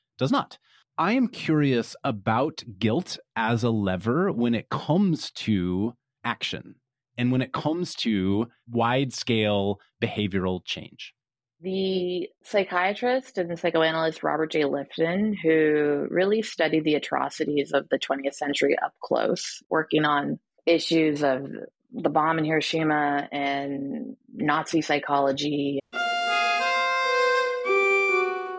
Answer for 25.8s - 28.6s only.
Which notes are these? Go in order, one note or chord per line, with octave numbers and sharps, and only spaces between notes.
F5
G#4
C5
B4
G4 D6
F#4